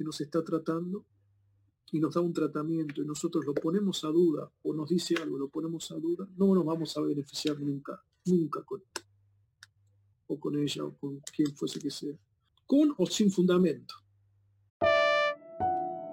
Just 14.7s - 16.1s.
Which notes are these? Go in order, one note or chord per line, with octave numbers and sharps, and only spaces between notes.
D5 E5
F#5